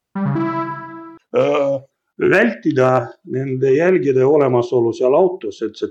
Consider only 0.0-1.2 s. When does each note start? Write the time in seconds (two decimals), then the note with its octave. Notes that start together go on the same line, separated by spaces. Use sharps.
0.15 G3
0.25 C#3
0.35 E4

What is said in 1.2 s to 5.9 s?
äh, vältida nende jälgede olemasolu seal autos, et see